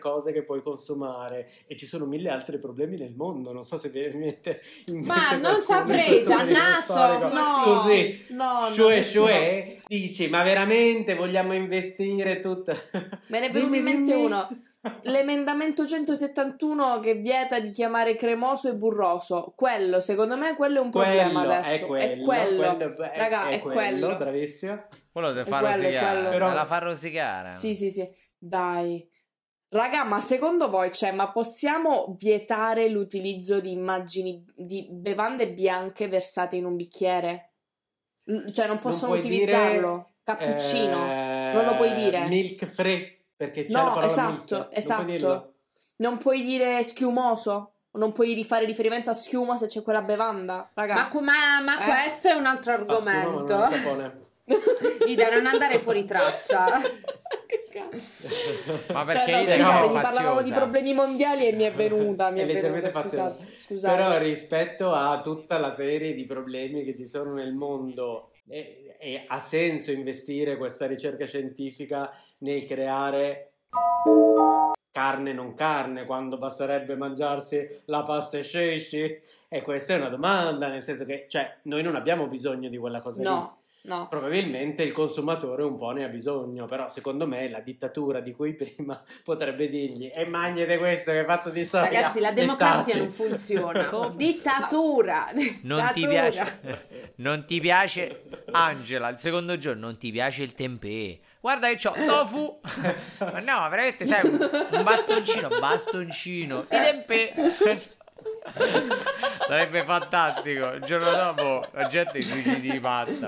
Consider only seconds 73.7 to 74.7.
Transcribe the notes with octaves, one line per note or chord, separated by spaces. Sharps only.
F5 B5 D#6
D#4 A4 C#5 E5
F#5 G5 A#5 D#6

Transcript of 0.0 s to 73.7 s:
cose che puoi consumare e ci sono mille altri problemi nel mondo, non so se vi mette in Ma non saprei, a naso, no, così, no, shue shue, no. dici, ma veramente vogliamo investire tutto? Me ne è venuto in mente uno. L'emendamento 171 che vieta di chiamare cremoso e burroso, quello secondo me quello è un quello problema adesso. È quello, è quello. quello è, Raga, è, è quello, quello. bravissimo. Quello deve fa rosicare, però la fa rosicare. Sì, sì, sì. Dai. Raga, ma secondo voi, cioè, ma possiamo vietare l'utilizzo di immagini di bevande bianche versate in un bicchiere? Cioè, non possono non utilizzarlo? Dire, Cappuccino? Eh, non lo puoi dire? Milk free perché c'è no, la parola esatto, milk. esatto. Non puoi, non puoi dire schiumoso? Non puoi fare riferimento a schiuma se c'è quella bevanda, raga. Ma, ma, ma eh? questo è un altro argomento. Ma sapone. Ida, non andare fuori traccia. ma perché no, io scusate, parlavamo di problemi mondiali e mi è venuta, mi è, è venuta, scusate, scusate. Però rispetto a tutta la serie di problemi che ci sono nel mondo e ha senso investire questa ricerca scientifica nel creare